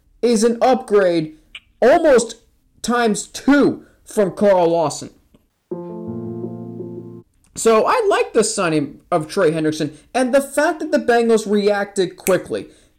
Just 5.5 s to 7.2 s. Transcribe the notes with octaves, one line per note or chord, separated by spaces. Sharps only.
F3
A3
A#2
A#2
F3
C4
F3
F3